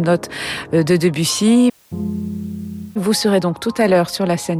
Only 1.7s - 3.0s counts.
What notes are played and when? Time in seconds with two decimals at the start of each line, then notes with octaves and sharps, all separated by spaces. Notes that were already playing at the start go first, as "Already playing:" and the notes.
1.92 F#2 F3 G#3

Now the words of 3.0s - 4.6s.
Vous serez donc tout à l'heure sur la scène